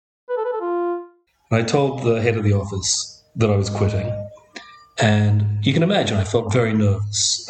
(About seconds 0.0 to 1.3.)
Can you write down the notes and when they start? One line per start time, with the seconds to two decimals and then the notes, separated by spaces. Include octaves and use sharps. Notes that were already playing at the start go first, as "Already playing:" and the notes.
0.29 B4
0.37 A4
0.45 B4
0.53 A4
0.61 F4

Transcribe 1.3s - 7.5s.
I told the head of the office that I was quitting. And you can imagine I felt very nervous.